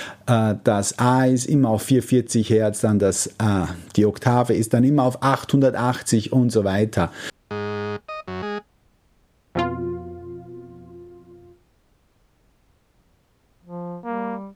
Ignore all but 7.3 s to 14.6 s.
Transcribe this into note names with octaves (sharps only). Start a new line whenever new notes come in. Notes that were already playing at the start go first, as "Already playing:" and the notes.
G#2
D#5
F#2
G#3
F2 B2 F4
F3
G3 A#3